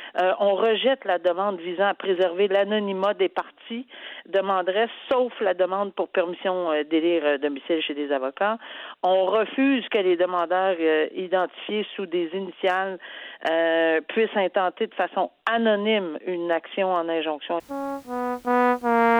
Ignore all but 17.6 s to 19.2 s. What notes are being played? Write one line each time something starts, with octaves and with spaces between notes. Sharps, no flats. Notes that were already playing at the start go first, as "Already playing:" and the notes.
C#4
B3
B3
A#3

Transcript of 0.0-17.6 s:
Euh, on rejette la demande visant à préserver l'anonymat des parties, demanderait sauf la demande pour permission euh, d'élire euh, domicile chez des avocats. On refuse que les demandeurs identifiés sous des initiales puissent intenter de façon anonyme une action en injonction mm.